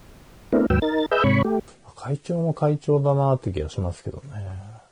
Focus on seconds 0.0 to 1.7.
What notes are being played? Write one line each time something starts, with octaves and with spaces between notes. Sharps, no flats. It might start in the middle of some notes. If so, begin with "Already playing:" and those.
A3 B3 C4 D4 E4 A#4
D#2 G#2 F#3 B4 G5 E6
D#4 A#4 A6
G#4 B4 D#5 E5 E6 G6
G#2 C3 C#5 B5 C#6
A3 G4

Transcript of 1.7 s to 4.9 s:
会長も会長だなって気がしますけどね。